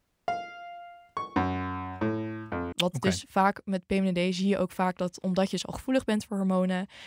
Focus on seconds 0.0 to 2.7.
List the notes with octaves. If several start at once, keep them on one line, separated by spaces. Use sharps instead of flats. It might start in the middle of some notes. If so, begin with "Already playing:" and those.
F5
C#6
F#2
A2
F2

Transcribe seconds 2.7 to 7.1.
Wat dus vaak met PMDD zie je ook vaak dat omdat je dus al gevoelig bent voor hormonen,